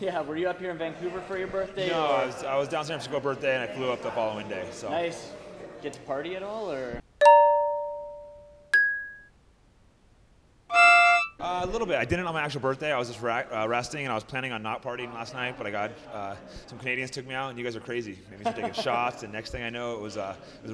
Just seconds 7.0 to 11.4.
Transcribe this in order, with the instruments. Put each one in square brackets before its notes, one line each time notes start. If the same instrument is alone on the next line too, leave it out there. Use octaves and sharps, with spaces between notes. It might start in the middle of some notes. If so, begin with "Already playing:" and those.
[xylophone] D5 A#5
G#6
[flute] F5 [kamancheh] D6 E6